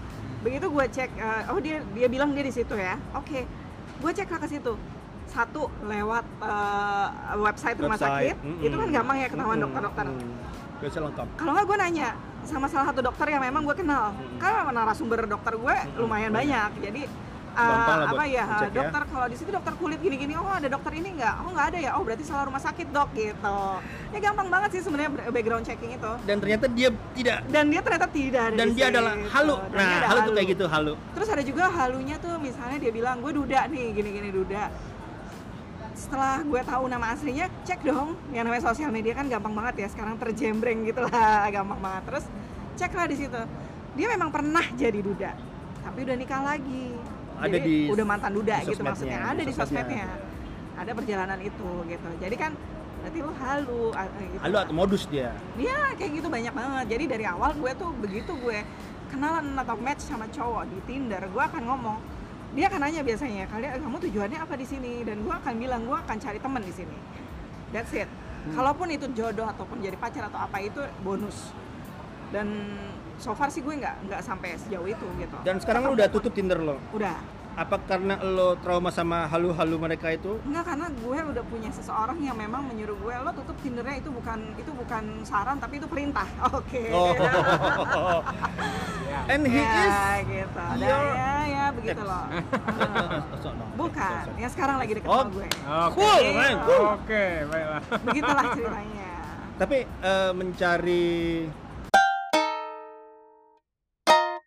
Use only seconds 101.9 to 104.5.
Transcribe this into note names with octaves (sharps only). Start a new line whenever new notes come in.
F5 G5
D#4 A4
F4 D#5 A#5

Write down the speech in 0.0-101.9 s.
Begitu gue cek eh, oh dia dia bilang dia di situ ya. Oke gue cek ke situ. Satu lewat eh, website rumah Website. sakit. Mm-mm. itu kan gampang ya ketahuan Mm-mm. dokter-dokter. Mm. biasa lengkap. Kalau nggak gue nanya sama salah satu dokter yang memang gue kenal. Mm-mm. kan narasumber dokter gue lumayan banyak. jadi uh, apa ya ya. dokter kalau di situ dokter kulit gini-gini oh ada dokter ini nggak? Oh nggak ada ya. Oh berarti salah rumah sakit dok gitu. Ya gampang banget sih sebenarnya background checking itu. Dan ternyata dia tidak dan dia ternyata tidak ada dan di dia situ. adalah halu. Dia nah ada halu tuh kayak gitu halu. Terus ada juga halunya tuh misalnya dia bilang gue duda nih gini-gini duda setelah gue tahu nama aslinya cek dong. Yang namanya sosial media kan gampang banget ya sekarang terjembreng gitu lah gampang banget. Terus cek lah di situ. Dia memang pernah jadi duda tapi udah nikah lagi. Ada Jadi, di udah mantan duda di gitu maksudnya. ada di di sosmednya. ada perjalanan itu gitu. Jadi kan berarti lu halu ah, gitu halu atau modus dia? Dia kayak gitu banyak banget. Jadi dari awal gue tuh begitu gue kenalan atau match sama cowok di Tinder, gue akan ngomong. Dia akan nanya biasanya, kalian kamu tujuannya apa di sini? Dan gue akan bilang gue akan cari teman di sini. That's it. Hmm. Kalaupun itu jodoh ataupun jadi pacar atau apa itu bonus. Dan so far sih gue nggak nggak sampai sejauh itu gitu. dan sekarang lu udah tutup Tinder lo Udah. Apa karena lo trauma sama halu-halu mereka itu Enggak karena gue udah punya seseorang yang memang menyuruh gue lo tutup Tindernya itu bukan itu bukan saran tapi itu perintah. Oke. oh Ya. and he is ya gitu your ya ya begitu loh bukan So, so. yang sekarang lagi deket Oh. sama gue Oke. Cool, man. Cool. Oke, baiklah. begitulah ceritanya tapi eh, mencari